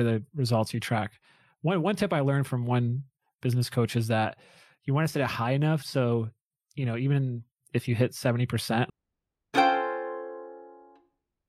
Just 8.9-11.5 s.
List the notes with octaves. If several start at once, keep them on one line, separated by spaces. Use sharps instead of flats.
A3 C#4 F4 A4 C5 G5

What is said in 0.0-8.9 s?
are the results you track? One one tip I learned from one business coach is that you want to set it high enough so you know even if you hit 70%